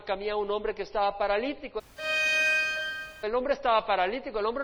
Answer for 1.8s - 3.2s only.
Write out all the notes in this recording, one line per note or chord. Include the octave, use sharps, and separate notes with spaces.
D#5 G6